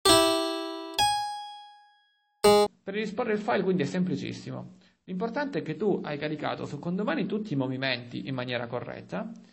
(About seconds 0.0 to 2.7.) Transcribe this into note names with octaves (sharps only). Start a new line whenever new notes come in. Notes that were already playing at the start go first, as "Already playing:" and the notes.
E4 G4
G#5
G#3